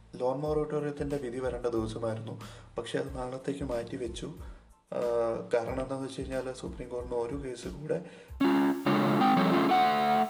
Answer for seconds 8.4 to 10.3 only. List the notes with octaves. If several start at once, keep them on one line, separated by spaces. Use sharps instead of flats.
C#4 F4
C#3 G#3 D4 F4 A4 C#5
G#3 C4 G5
F3 G3 C4 A4 C#5
A3 C#4 F4
A3 F#5